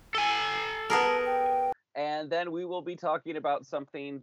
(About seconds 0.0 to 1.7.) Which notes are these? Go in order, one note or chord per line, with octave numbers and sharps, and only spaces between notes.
A4 G#5
B3 G#4 A#4 A5
G5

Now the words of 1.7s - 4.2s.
and then we will be talking about something